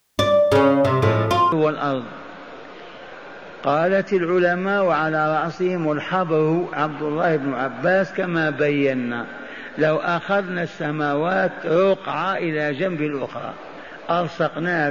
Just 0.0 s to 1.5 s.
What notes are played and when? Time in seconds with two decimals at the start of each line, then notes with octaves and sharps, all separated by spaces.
0.19 D5
0.52 C#3 C#4
0.85 C3
1.02 A2 F3 G#3
1.31 F4